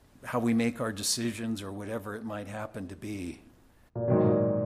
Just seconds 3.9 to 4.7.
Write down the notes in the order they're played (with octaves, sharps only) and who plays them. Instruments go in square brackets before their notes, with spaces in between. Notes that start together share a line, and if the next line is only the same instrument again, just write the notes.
[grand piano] A#2
[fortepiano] G#2 D#3 F#3 [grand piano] B2
[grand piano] A#2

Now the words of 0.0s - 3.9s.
how we make our decisions or whatever it might happen to be.